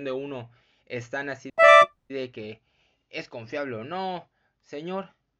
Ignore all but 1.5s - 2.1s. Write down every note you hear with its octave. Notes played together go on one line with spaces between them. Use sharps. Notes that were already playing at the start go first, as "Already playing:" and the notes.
D5 E5 D6